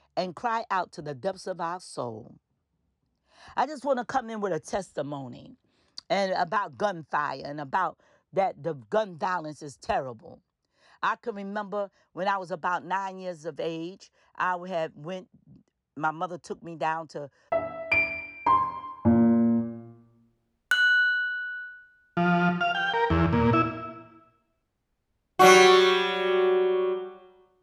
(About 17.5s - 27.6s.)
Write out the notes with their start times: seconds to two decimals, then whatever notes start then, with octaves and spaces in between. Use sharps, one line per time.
17.52 E5
17.92 D7
18.46 C6
19.05 A#2
20.71 F#6
22.17 F3
22.61 F5
22.75 G5
22.94 A#4
23.10 E2
23.33 A#2
23.53 E4
25.39 F#3 G3 F#4